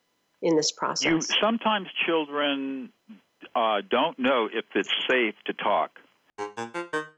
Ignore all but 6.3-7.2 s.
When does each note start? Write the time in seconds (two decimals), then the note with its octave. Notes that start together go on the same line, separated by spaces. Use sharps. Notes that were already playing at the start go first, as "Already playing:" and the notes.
6.38 G#2
6.57 A#2
6.74 F3
6.93 D#3